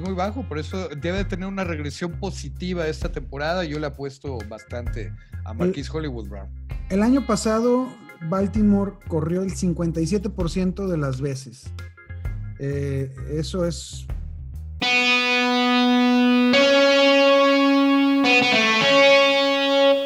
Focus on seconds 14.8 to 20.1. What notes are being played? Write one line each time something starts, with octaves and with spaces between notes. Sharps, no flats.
B3
C#4
B3
B3
A3
C#4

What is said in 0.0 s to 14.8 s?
muy bajo, por eso debe tener una regresión positiva esta temporada. Yo le apuesto bastante a Marquis Hollywood Brown. El año pasado, Baltimore corrió el 57% de las veces. Eh, eso es